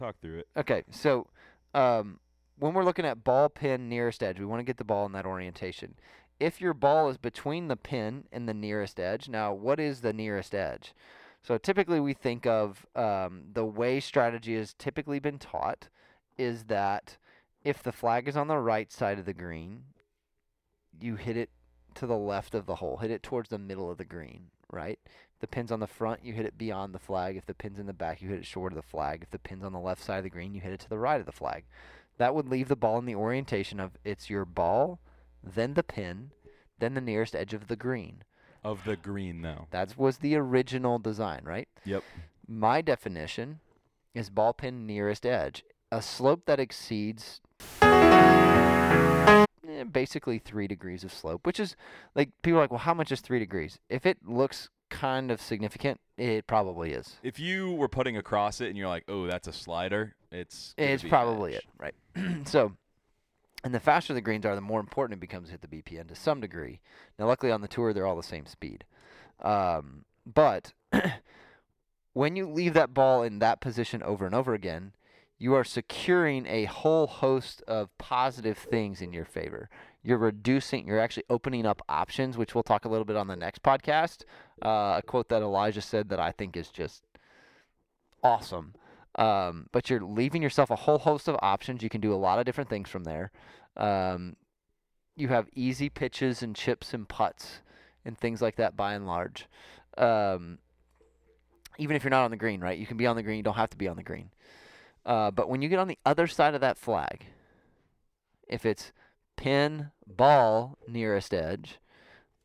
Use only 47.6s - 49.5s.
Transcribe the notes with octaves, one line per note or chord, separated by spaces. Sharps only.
E2 G#4
F#4
E4
F#3 F#4
C#3 E3
E2
C#3 E3
G#3 G#4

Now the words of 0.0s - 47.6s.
Talk through it. Okay, so um, when we're looking at ball pin nearest edge, we want to get the ball in that orientation. If your ball is between the pin and the nearest edge, now what is the nearest edge? So typically we think of um, the way strategy has typically been taught is that if the flag is on the right side of the green, you hit it to the left of the hole, hit it towards the middle of the green, right? If the pin's on the front, you hit it beyond the flag. If the pin's in the back, you hit it short of the flag. If the pin's on the left side of the green, you hit it to the right of the flag. That would leave the ball in the orientation of it's your ball, then the pin, then the nearest edge of the green. Of the green, though. That was the original design, right? Yep. My definition is ball pin nearest edge. A slope that exceeds